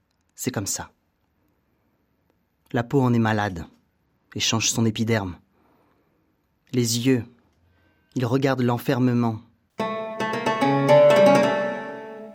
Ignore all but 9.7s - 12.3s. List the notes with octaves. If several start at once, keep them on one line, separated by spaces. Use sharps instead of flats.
A3
A3
A#3
A3
C#3 C#4
D3 D4
A3
G3
C#4
A#3
A3